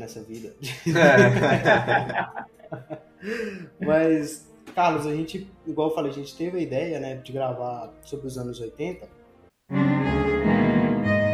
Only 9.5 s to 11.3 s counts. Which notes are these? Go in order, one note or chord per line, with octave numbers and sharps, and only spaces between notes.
C#3 F#3 G3 C4 D4
D2 G#4
B2 D#3 E3 G#3 A#3
G#2 D#5